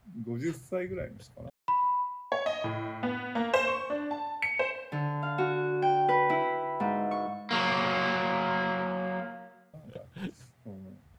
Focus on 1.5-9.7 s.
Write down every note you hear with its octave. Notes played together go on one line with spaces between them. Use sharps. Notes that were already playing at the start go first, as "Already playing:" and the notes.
B5
C#5
D#5
A2
B3
A#3
C5
C#6
D4
A5
C#7
C5
D3
F5
F#4
G5
B4
E4
G#2
C#6
F#3 A#3